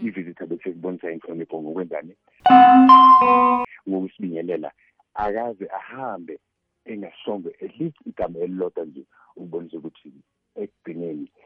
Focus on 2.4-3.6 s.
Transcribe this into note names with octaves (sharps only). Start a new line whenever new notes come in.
C4 F#5
C6
B3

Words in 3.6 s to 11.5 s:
Ngokusibingelela akaze ahambe engasongo at least igama elilodwa nje ukubonisa ukuthi ekugcineni